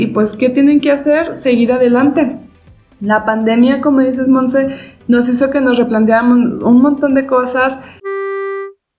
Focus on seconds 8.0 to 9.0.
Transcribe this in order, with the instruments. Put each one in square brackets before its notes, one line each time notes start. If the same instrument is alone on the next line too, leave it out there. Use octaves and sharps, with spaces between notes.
[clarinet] G4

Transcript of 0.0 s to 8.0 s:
Y pues, ¿qué tienen que hacer? Seguir adelante. La pandemia, como dices, Monse, nos hizo que nos replanteáramos un montón de cosas